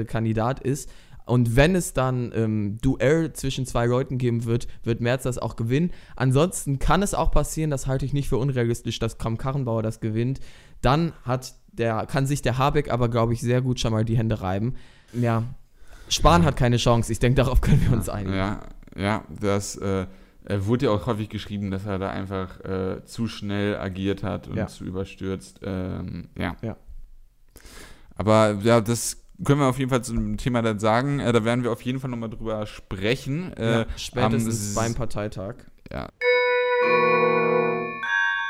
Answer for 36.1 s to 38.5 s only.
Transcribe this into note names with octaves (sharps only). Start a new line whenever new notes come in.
B4 A6 C#7
B2 E3 A#3 C#6 A6 D7
A#5 G6 G#6